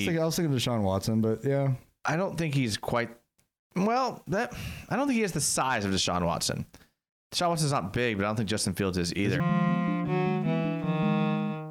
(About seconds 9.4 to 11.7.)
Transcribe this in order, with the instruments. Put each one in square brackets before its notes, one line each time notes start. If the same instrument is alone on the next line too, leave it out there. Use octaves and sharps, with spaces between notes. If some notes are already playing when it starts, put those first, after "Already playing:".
Already playing: [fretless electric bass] D#3 [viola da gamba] F3
[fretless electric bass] G#3
B3
D4
[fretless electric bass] D#3 [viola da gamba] F#3
[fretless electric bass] G#3
[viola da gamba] E3 [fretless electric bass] B3
[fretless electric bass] D4
[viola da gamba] D#3 [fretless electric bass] F3
[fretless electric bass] G#3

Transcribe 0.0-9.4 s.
thinking, I was thinking Deshaun Watson, but yeah, I don't think he's quite. Well, that I don't think he has the size of Deshaun Watson. Deshaun Watson's not big, but I don't think Justin Fields is is he either.